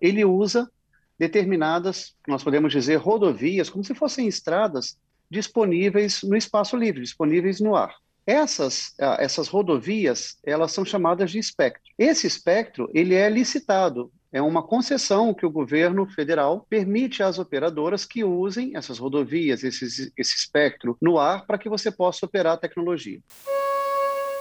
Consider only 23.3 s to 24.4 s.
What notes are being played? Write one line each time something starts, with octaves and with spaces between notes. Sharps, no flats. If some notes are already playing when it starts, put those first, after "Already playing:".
C#5